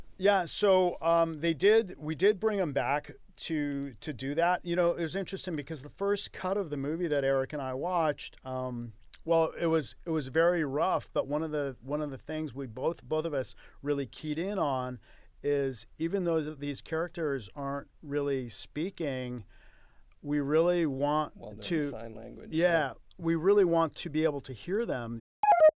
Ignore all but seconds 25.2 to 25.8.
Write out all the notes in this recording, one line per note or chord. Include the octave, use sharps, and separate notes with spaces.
G#5
F5
D#5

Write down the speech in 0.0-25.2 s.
Yeah, so um, they did. We did bring them back to to do that. You know, it was interesting because the first cut of the movie that Erik and I watched, um, well, it was it was very rough. But one of the one of the things we both both of us really keyed in on is even though these characters aren't really speaking, we really want Well, to sign language. yeah, we really want to be able to hear them.